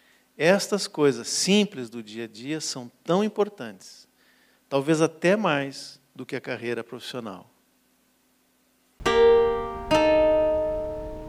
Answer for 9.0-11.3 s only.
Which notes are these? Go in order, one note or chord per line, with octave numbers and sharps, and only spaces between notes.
A#3 G4 A#5
D#4 A4